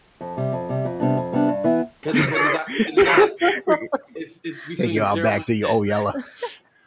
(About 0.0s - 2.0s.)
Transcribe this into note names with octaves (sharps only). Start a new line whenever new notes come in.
F2
C3 G3
F2
C3 G3
F2
C3 G3 B3 D4
F2
C3 G3 B3 D4
G2
E3 B3 E4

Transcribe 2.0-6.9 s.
About it's, it's, it's, it's Take y'all back and to your 10. oh yellow.